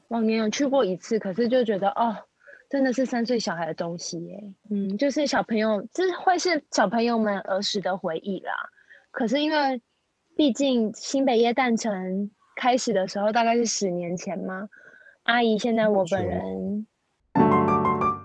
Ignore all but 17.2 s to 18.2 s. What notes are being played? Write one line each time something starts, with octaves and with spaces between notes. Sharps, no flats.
G2 D3 F#3 A3 A5
C6
D6
C6
D6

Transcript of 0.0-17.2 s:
往年有去过一次，可是就觉得哦，真的是三岁小孩的东西耶。嗯，就是小朋友，这会是小朋友们儿时的回忆啦。可是因为毕竟新北耶诞城开始的时候大概是十年前嘛，阿姨现在我本人，